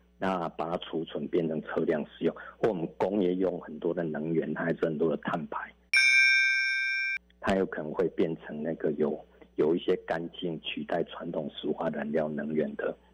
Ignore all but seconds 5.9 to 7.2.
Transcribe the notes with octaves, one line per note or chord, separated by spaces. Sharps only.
G6 C#7 D7